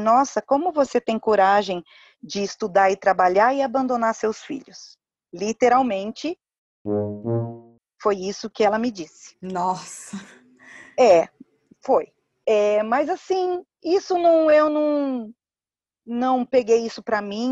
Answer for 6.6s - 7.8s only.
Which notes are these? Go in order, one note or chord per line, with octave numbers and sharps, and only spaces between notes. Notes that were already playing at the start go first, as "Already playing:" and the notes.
G#2
A#2